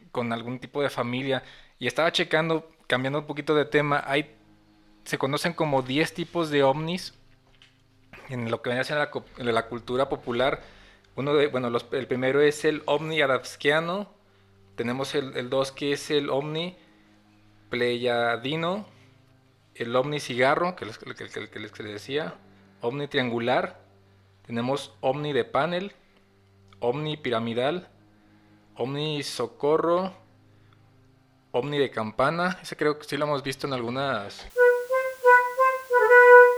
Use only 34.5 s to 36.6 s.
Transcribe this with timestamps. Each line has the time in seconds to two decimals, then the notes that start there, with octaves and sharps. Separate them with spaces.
34.56 B4
34.90 C5
35.24 B4
35.58 C5
35.91 B4
36.00 A4
36.08 B4